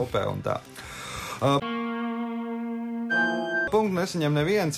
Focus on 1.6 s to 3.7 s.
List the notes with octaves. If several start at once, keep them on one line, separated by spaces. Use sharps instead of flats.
A#3 C#6
E3 F3 G6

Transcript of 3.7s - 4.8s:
punktu nesaņem neviens